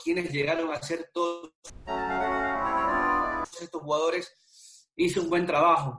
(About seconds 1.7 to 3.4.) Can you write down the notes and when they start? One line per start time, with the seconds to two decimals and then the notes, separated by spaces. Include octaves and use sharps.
1.86 F#3 A3 C#4 A#5
1.97 A5
2.10 F5
2.20 A3 C#4 F#4 F#5
2.31 F#5
2.43 F5
2.53 G3 C4 E4
2.65 C#5
2.76 C#5
2.87 B3 D4 F4 D5
3.21 G#3 B3 E4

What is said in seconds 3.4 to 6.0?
estos jugadores, hizo un buen trabajo.